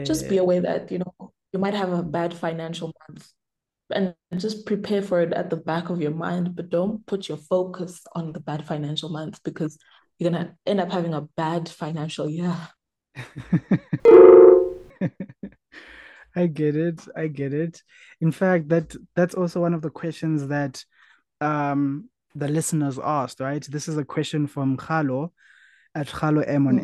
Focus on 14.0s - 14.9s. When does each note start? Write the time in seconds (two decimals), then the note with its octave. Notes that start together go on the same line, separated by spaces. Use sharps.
14.05 A#4
14.08 A4
14.11 F4
14.14 F#4
14.17 C5